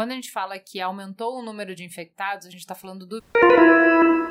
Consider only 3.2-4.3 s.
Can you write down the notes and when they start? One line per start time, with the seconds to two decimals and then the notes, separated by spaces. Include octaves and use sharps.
3.35 A#4
3.42 F4
3.50 B4
3.57 E4